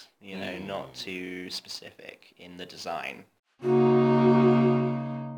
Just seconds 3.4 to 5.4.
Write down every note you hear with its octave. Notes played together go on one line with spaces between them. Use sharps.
C#3 A#3 D#4 F#4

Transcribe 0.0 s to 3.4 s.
you know, hmm. not too specific in the design.